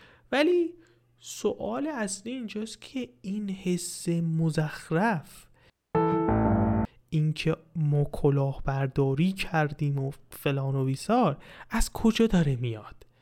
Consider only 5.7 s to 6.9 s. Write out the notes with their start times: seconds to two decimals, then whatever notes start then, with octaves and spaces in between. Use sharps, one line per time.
5.95 E3 A4
6.12 E3
6.28 A1
6.45 G2